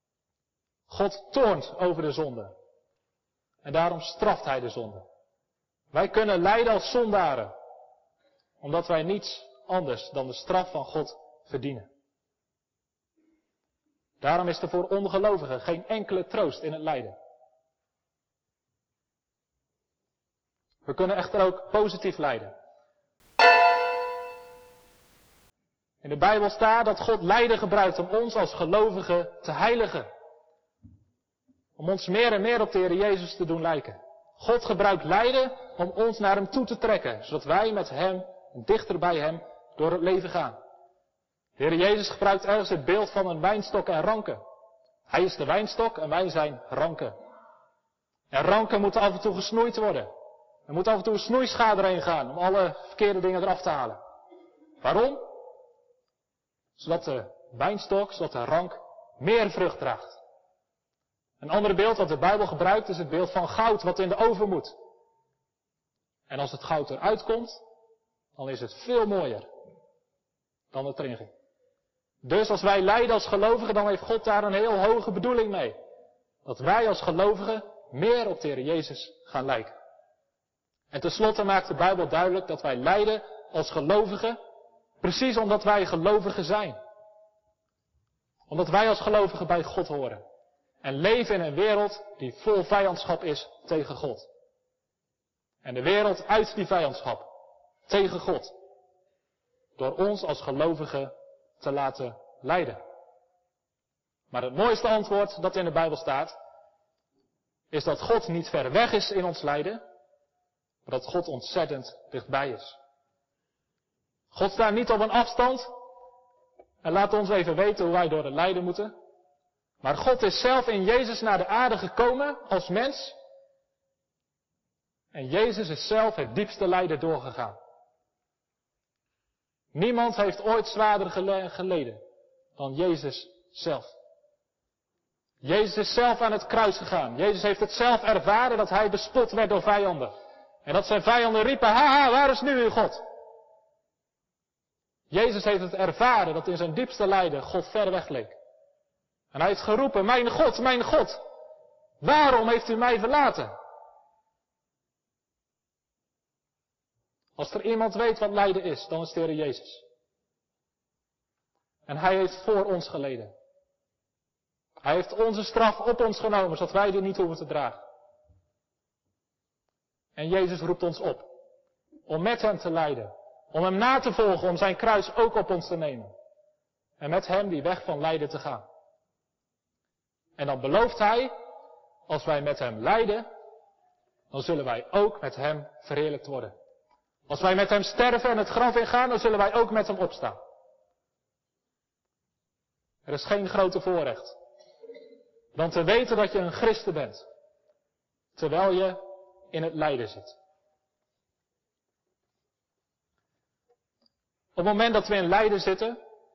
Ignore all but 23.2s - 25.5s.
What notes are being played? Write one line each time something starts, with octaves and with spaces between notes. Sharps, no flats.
B4 F5 A5